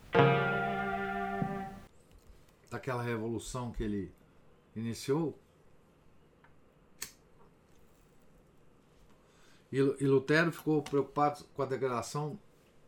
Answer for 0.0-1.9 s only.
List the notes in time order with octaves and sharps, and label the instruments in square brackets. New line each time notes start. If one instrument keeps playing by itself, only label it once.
[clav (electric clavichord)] C#3 F3 [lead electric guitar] G3 [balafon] A#4 [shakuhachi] F5